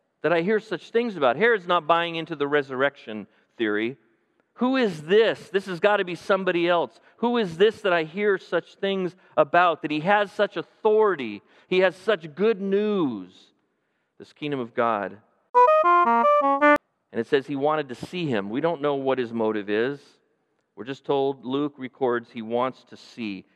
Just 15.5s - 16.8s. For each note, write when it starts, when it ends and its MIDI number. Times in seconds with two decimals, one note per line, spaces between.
15.55 15.65 71
15.67 15.82 75
15.84 16.03 65
16.06 16.22 58
16.23 16.40 74
16.42 16.55 61
16.61 16.74 62